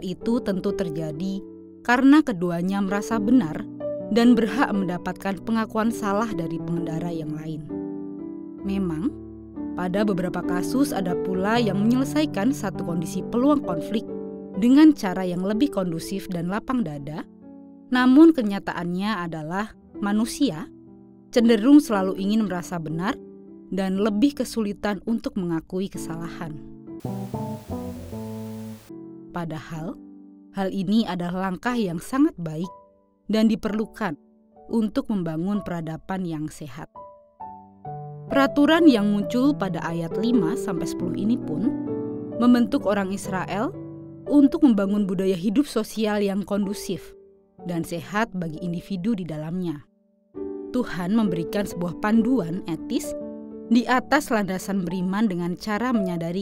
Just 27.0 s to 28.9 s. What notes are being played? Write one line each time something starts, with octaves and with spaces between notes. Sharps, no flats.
B2 G3
A2 C#3 G#3 A3
F1 F#2 A2 B3
F1
A2